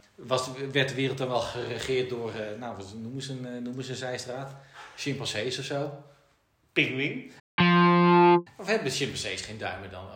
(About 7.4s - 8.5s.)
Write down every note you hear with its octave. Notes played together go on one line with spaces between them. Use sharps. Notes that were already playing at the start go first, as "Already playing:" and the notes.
F3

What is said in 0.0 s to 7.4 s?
was, werd de wereld dan wel geregeerd door, eh, nou, wat noemen ze een, eh, noemen ze een zijstraat? Chimpansees of zo? pinguïn.